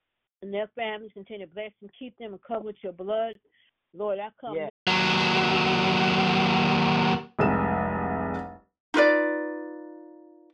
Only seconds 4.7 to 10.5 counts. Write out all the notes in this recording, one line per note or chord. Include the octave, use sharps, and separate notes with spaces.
D#2 F#3
F1 C2 G#3 E7
D#4 F4 B4 D5